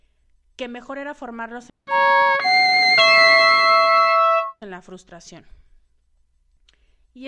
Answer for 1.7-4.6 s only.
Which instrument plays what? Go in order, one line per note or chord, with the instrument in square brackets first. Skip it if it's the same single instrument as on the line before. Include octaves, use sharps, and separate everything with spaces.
[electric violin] C#5 [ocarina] A#5
[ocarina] F#5 [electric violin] C7
[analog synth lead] E5 [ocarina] C#6